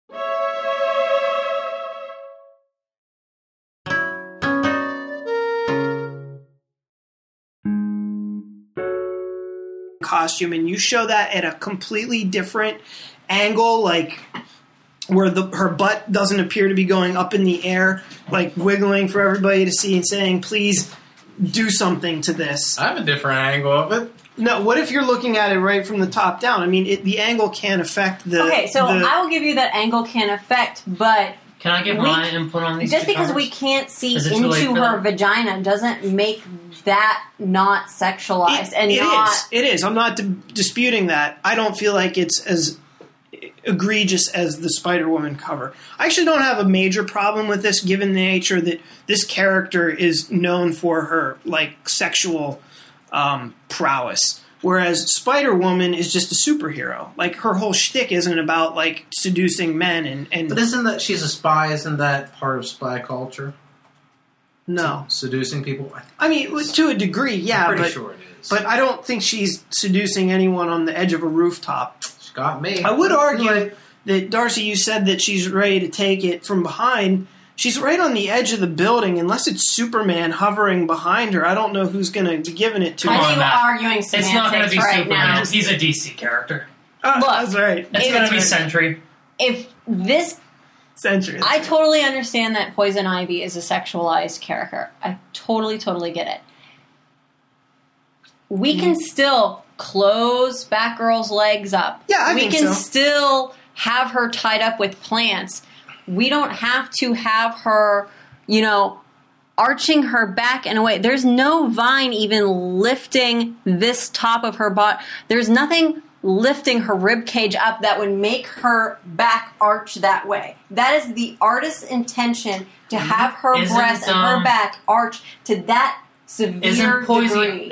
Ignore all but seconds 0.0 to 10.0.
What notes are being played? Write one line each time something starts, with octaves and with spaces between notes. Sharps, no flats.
C#5 E5
F#3 E4
B3 C#4
B3 D#4 F#4 D5
A#4
C#3 F4
G#3 D#4
F#4 A4 C#5 F#5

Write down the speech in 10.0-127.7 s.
costume and you show that at a completely different angle, like where the her butt doesn't appear to be going up in the air, like wiggling for everybody to see and saying, "Please do something to this. I have a different angle of it. No, what if you're looking at it right from the top down? I mean, it, the angle can affect the. Okay, so the- I will give you that angle can affect, but Can I get We- my input on these? just two because we can't see Is it too late into her that? vagina doesn't make that not sexualized It- and it not. is. It is. I'm not di- disputing that. I don't feel like it's as egregious as the Spider Woman cover. I actually don't have a major problem with this, given the nature that this character is known for her like sexual um, prowess. Whereas Spider Woman is just a superhero. Like her whole shtick isn't about like seducing men and, and But isn't that she's a spy? Isn't that part of spy culture? no. Seducing people. I mean, to a degree, yeah, I'm pretty but sure it is. but I don't think she's seducing anyone on the edge of a rooftop. she got me. I would argue Like, that Darcy, you said that she's ready to take it from behind. She's right on the edge of the building. Unless it's Superman hovering behind her, I don't know who's going to be giving it to Come I her. on, think we're Matt. arguing It's not going to semantics be right Superman. now. He's a DC character. Ah, Look, that's right. It's going to be. Sentry. If this Sentry. I totally understand that Poison Ivy is a sexualized character. I totally, totally get it. We can still close Batgirl's legs up. Yeah, I we think can so. still have her tied up with plants. We don't have to have her, you know, arching her back in a way. There's no vine even lifting this top of her butt. There's nothing lifting her rib cage up that would make her back arch that way. That is the artist's intention to have her Isn't, breast and her um, back arch to that severe Isn't Poison degree.